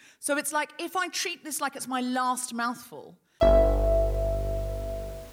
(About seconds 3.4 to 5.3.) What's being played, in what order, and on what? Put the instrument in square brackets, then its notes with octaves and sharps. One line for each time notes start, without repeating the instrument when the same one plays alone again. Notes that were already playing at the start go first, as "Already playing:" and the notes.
[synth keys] G1 E5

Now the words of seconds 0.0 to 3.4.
So it's like if I treat this like it's my last mouthful,